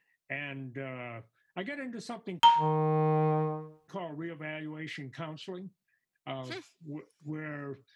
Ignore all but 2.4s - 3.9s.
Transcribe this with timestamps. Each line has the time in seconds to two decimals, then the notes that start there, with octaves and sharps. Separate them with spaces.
2.43 A#5
2.58 D#3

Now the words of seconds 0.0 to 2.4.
And uh, I got into something